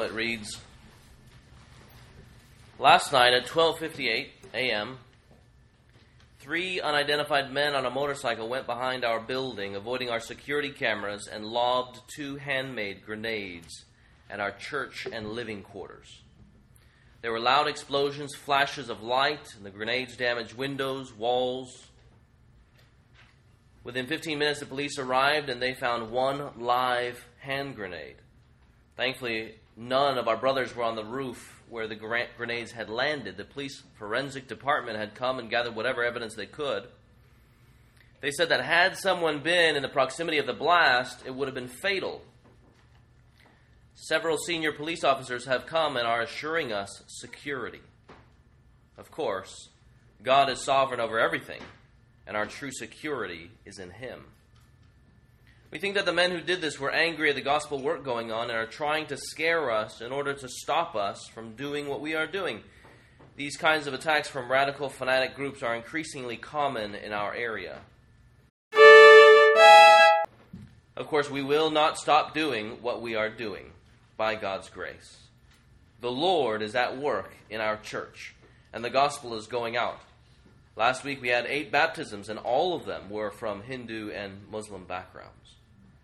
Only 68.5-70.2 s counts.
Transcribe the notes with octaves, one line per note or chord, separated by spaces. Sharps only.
A4 D5
E5 G#5